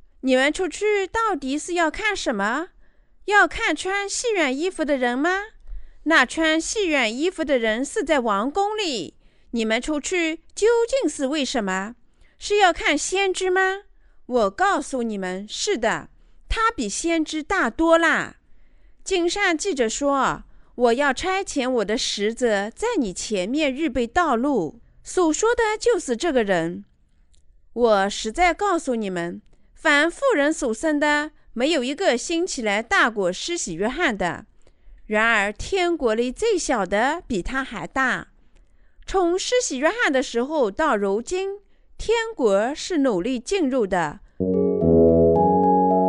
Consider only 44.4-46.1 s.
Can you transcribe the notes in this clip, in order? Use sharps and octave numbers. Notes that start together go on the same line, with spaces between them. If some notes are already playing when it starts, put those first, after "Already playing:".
Already playing: F#2
G#4
E2 E5
G#4
F#2 G#5
G#5
E5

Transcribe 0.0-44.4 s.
你们出去到底是要看什么？要看穿细软衣服的人吗？那穿细软衣服的人是在王宫里。你们出去究竟是为什么？是要看先知吗？我告诉你们，是的，他比先知大多啦。经上记着说：“我要差遣我的使者在你前面预备道路。”所说的就是这个人。我实在告诉你们。凡妇人所生的，没有一个兴起来大过施洗约翰的。然而天国里最小的比他还大。从施洗约翰的时候到如今，天国是努力进入的，